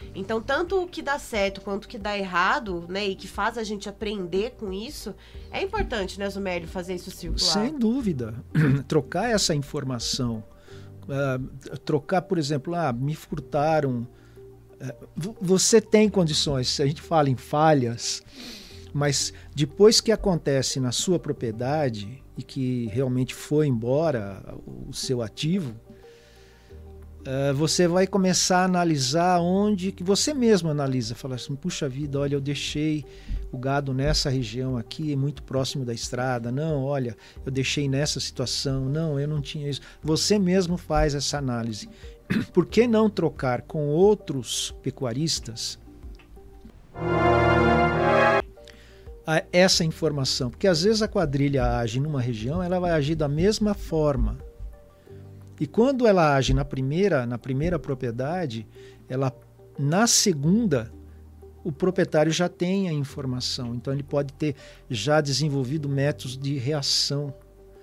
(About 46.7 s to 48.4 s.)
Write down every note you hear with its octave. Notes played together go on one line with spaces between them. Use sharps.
D#2 A#2 E3 F4 F5
G4 C5 C#5 D#5 E5 G#5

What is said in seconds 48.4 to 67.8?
a, essa informação? Porque às vezes a quadrilha age numa região, ela vai agir da mesma forma. E quando ela age na primeira, na primeira propriedade, ela na segunda o proprietário já tem a informação, então ele pode ter já desenvolvido métodos de reação,